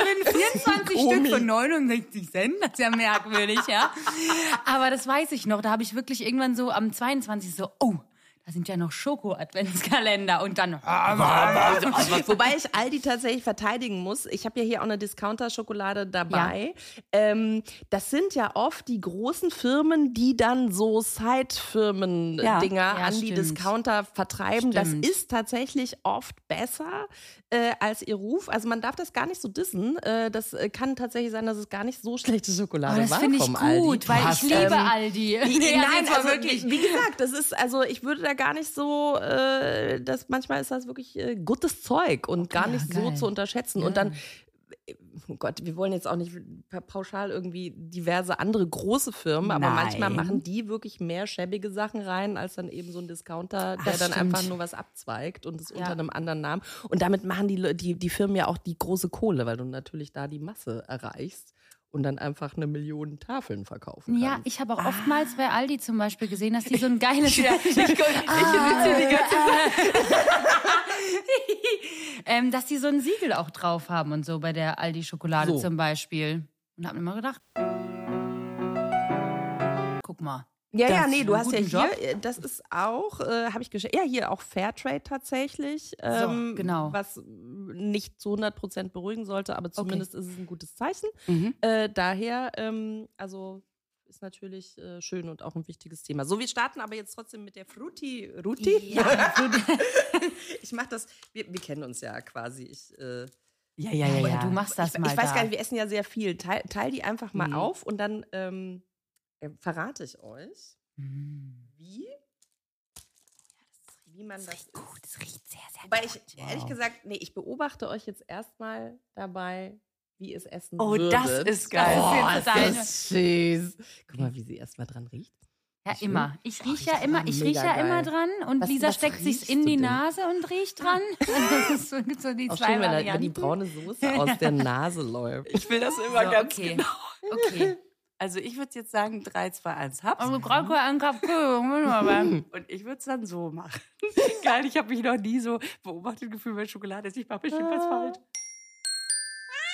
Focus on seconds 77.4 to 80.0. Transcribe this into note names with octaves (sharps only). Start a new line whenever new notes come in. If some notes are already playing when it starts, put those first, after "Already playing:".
A#2 F#3 E5
B2 F#3
B2 F#3
E5
F#5
C#3 E3 G3
C#3 F#3 E5
G4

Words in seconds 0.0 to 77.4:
drin, 24 Stück für 69 Cent, das ist ja merkwürdig, ja. Aber das weiß ich noch, da habe ich wirklich irgendwann so am 22 so, oh, da sind ja noch Schoko-Adventskalender und dann, Wobei ich Aldi tatsächlich verteidigen muss. Ich habe ja hier auch eine Discounter-Schokolade dabei. Ähm, das sind ja oft die großen Firmen, die dann so Side-Firmen-Dinger Ja, an die stimmt. Discounter vertreiben. Stimmt. Das ist tatsächlich oft besser äh, als ihr Ruf. Also man darf das gar nicht so dissen. Äh, das äh, kann tatsächlich sein, dass es gar nicht so schlechte Schokolade oh, das war finde ich vom gut, Aldi. weil ich liebe ähm, Aldi. Wie, Nee, nein, also wirklich. wie gesagt, das ist also ich würde da gar nicht so, äh, das manchmal ist das wirklich äh, gutes Zeug und gar Ja, nicht so geil. zu unterschätzen. Und dann, äh, oh Gott, wir wollen jetzt auch nicht pa- pauschal irgendwie diverse andere große Firmen, aber Nein. manchmal machen die wirklich mehr schäbige Sachen rein als dann eben so ein Discounter, der Das dann stimmt. einfach nur was abzweigt und es unter Ja. einem anderen Namen. Und damit machen die, die, die Firmen ja auch die große Kohle, weil du natürlich da die Masse erreichst und dann einfach eine Million Tafeln verkaufen kannst. Ja, ich habe auch oftmals bei Aldi zum Beispiel gesehen, dass die so ein geiles. ich, ich, sitze hier die ganze ähm, dass die so ein Siegel auch drauf haben und so bei der Aldi Schokolade So. zum Beispiel. Und hab mir immer gedacht,